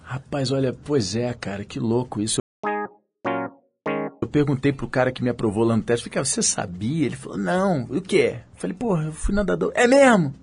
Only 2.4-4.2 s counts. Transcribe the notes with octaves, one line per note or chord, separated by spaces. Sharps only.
G#3 D#4 G#4 D#5
A#2 F#3 C#4 F4 A#4
D#3 G#3 C#4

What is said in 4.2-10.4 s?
Eu perguntei pro cara que me aprovou lá no teste, falei, você sabia? Ele falou, não, o quê? Falei, porra, eu fui nadador. É mesmo?